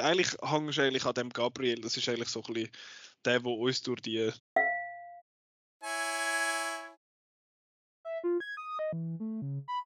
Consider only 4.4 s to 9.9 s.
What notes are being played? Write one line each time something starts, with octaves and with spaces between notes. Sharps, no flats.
F5
E4 C#5 G#5
E5
F4
G#6
D#6
D#5
E3
A3
C#3
B5